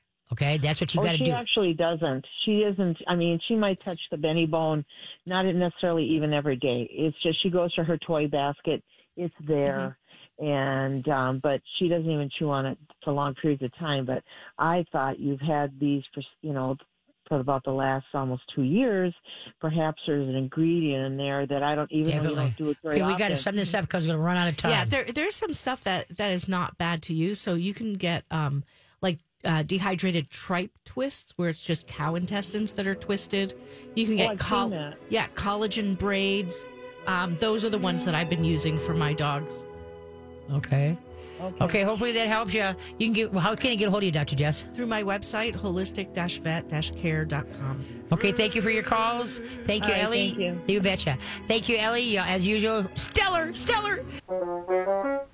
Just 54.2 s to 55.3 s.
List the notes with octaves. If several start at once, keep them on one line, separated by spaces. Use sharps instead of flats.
F#3
F3
F#3
G3
C#4